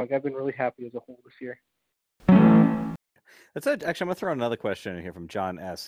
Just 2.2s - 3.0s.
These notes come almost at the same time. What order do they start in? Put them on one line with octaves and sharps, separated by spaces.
F#3 C#4 A3 E3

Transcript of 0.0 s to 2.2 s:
Like, I've been really happy as a whole this year.